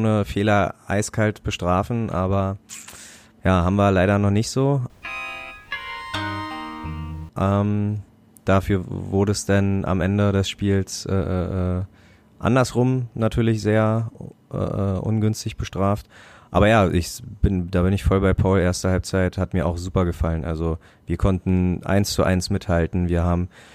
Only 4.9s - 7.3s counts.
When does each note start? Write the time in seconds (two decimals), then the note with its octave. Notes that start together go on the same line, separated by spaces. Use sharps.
5.05 C4 E4 F4 D#6 G#6
5.72 A#4 B4 C#5 A#5 C6 C7
6.14 G2 G3 D#4 F#6
6.51 A#3 G5
6.84 E2 D#3